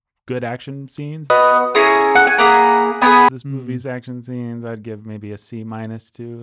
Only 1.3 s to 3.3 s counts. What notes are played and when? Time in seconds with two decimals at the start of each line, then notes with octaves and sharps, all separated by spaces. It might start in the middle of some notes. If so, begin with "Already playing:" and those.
Already playing: B3 F#4 B4 D#5
1.75 C#4 E4 G#4 A#5 C#6
2.15 F#5
2.27 G#5
2.38 A#3 E4 G#4 F#5 A#5
3.01 B3 E4 G#4 G#5 B5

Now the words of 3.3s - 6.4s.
This Mhm. movie's action scenes, I'd give maybe a C minus to.